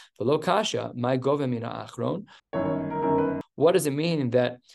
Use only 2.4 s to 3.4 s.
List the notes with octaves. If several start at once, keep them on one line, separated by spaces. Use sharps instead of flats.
G1 F#2 D#3 C#5
C#5
A#4
G1 F#2 D#3 A#4
B4